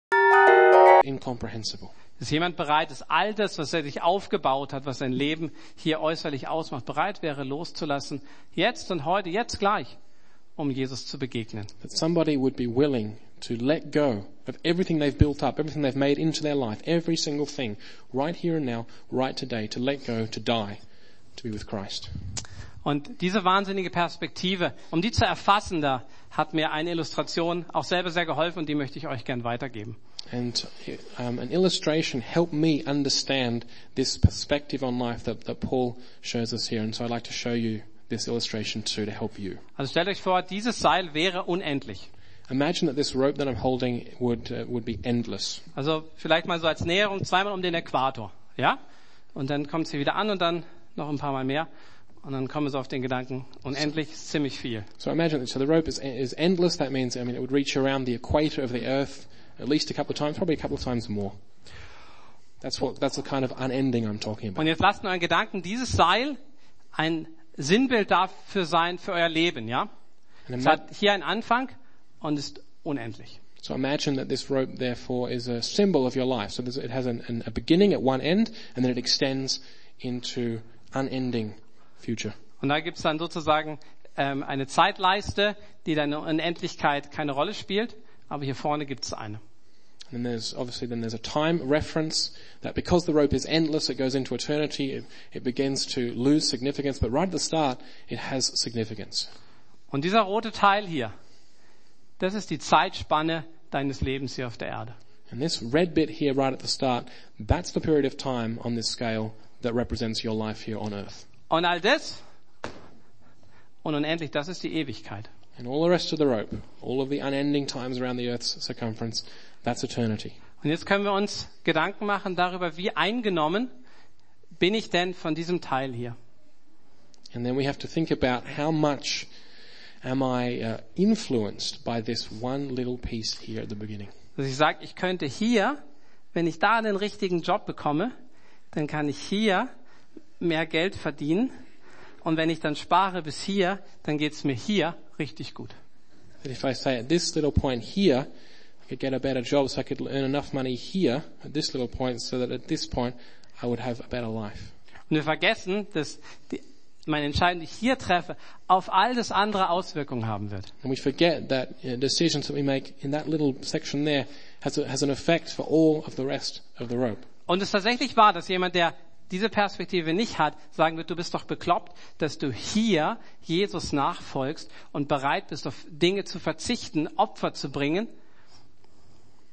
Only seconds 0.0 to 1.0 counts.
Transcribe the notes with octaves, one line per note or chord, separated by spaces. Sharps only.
G4 A#5 F6 A6
F#5 G5 A5 D#6 F#6
F#4 A#4 D#5 E5
C5 C#5 F5 G5 A#5
C5 E5 G#5 B6 C#7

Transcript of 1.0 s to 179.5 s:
incomprehensible. Ist jemand bereit, dass all das, was er sich aufgebaut hat, was sein Leben hier äußerlich ausmacht, bereit wäre loszulassen, jetzt und heute, jetzt gleich, um Jesus zu begegnen. That somebody would be willing to let go of everything they've built up, everything they've made into their life, every single thing, right here and now, right today, to let go, to die, to be with Christ. Und diese wahnsinnige Perspektive, um die zu erfassen, da hat mir eine Illustration auch selber sehr geholfen und die möchte ich euch gern weitergeben. And um, an illustration helped me understand this perspective on life that, that Paul shows us here. And so I'd like to show you this illustration too to help you. Also stellt euch vor, dieses Seil wäre unendlich. Imagine that this rope that I'm holding would uh, would be endless. Also vielleicht mal so als Näherung zweimal um den Äquator, ja? Und dann kommt sie wieder an und dann noch ein paar Mal mehr. Und dann kommen sie auf den Gedanken, unendlich ist ziemlich viel. So imagine, so the rope is, is endless. That means, I mean, it would reach around the equator of the earth at least a couple of times, probably a couple of times more. That's what, that's the kind of unending I'm talking about. Und jetzt lasst nur einen Gedanken, dieses Seil ein Sinnbild dafür sein für euer Leben, ja? Es hat hier einen Anfang und ist unendlich. so imagine that this rope therefore is a symbol of your life. So it has an, an, a beginning at one end and then it extends into unending future. Und da gibt's dann sozusagen ähm, eine Zeitleiste, die dann in Unendlichkeit keine Rolle spielt, aber hier vorne gibt's eine. And there's obviously then there's a time reference that because the rope is endless, it goes into eternity, it, it begins to lose significance, but right at the start, it has significance. Und dieser rote Teil hier, das ist die Zeitspanne deines Lebens hier auf der Erde. And this red bit here right at the start, that's the period of time on this scale that represents your life here on earth. Und all das und unendlich, das ist die Ewigkeit. And all the rest of the rope, all of the unending times around the earth's circumference, that's eternity. Und jetzt können wir uns Gedanken machen darüber, wie eingenommen bin ich denn von diesem Teil hier. And then we have to think about how much am I uh, influenced by this one little piece here at the beginning. Dass ich sage, ich könnte hier, wenn ich da den richtigen Job bekomme, dann kann ich hier mehr Geld verdienen. Und wenn ich dann spare bis hier, dann geht's mir hier richtig gut. That if I say at this little point here, I could get a better job so I could earn enough money here at this little point so that at this point I would have a better life. Und wir vergessen, dass die, meine Entscheidung, die ich hier treffe, auf all das andere Auswirkungen haben wird. And we forget that uh, decisions that we make in that little section there has, a, has an effect for all of the rest of the rope. Und es ist tatsächlich wahr, dass jemand, der diese Perspektive nicht hat, sagen wird, du bist doch bekloppt, dass du hier Jesus nachfolgst und bereit bist, auf Dinge zu verzichten, Opfer zu bringen.